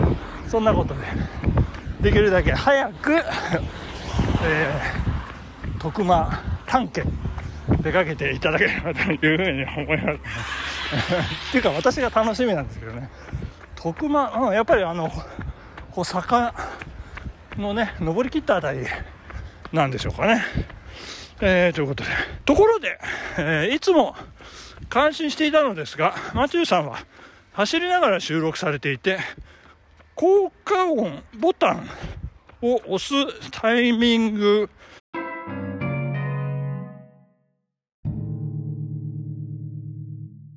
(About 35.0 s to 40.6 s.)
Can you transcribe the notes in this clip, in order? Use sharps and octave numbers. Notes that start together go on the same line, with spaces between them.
E4 C5 E5
G2 C3 C#4
C#3 F#3 A#3 F4 D5
G#3 B3 D#5
A2 D3 D#3 G#3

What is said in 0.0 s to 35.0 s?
そんなことで、できるだけ早く、えー、徳間探検出かけていただければというふうに思います。っていうか私が楽しみなんですけどね。徳間、うん、やっぱりあの、こう坂のね、登り切ったあたりなんでしょうかね。えー、ということで。ところで、えー、いつも感心していたのですが、マチューさんは走りながら収録されていて、効果音ボタンを押すタイミング